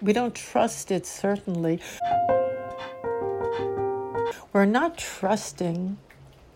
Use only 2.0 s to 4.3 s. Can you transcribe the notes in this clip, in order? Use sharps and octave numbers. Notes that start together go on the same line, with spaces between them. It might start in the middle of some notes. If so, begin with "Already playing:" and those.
Already playing: F5
F5
C5
A#4
G4
A#4
G4
G4
A#4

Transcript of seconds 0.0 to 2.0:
We don't trust it, certainly.